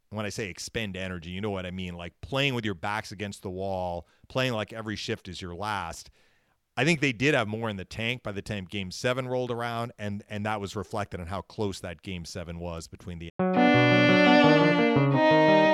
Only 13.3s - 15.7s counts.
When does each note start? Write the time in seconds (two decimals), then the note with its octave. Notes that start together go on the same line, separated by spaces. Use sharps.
13.39 F#3
13.56 B3 D4
13.74 B2
13.92 F#3
14.09 F#3
14.26 B3
14.44 D#3
14.61 F3
14.79 A#3
14.96 C#3
15.13 C4 D#4
15.31 D#3
15.48 G3